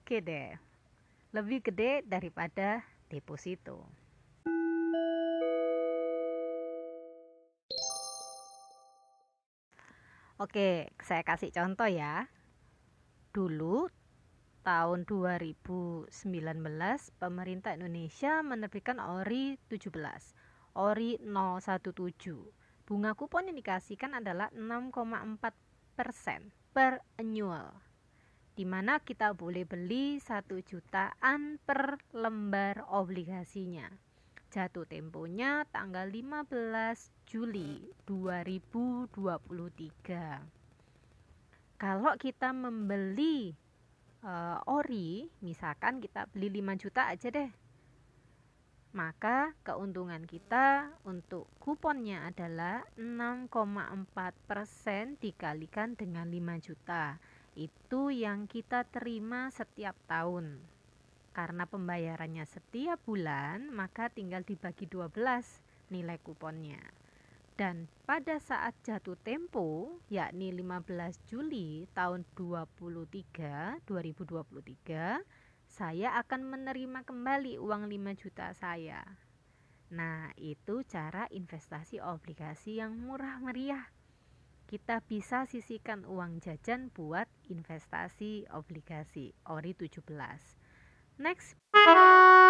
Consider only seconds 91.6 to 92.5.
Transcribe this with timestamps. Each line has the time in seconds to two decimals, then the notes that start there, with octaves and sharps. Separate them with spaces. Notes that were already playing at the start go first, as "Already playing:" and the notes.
91.75 G#4
91.86 E4
91.94 F#4